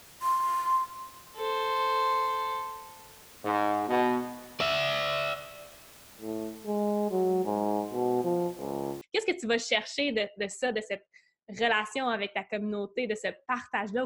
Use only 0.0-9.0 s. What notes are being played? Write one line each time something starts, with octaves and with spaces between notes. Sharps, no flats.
C6
A4 C5
G#2
B2
D5 E5
A2
G#3
F#3
G#2
B2
F3
C#2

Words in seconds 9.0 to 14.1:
Qu'est-ce que tu vas chercher de ça, de cette relation avec ta communauté, de ce partage-là